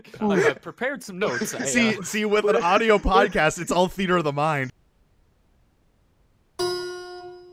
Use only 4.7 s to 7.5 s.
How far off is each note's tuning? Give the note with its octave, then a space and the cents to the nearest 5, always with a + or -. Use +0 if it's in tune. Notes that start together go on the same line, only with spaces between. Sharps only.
F4 +45 B5 -10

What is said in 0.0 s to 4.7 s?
god. I prepared some notes. I, uh, see, see, with an audio podcast, it's all theater of the mind.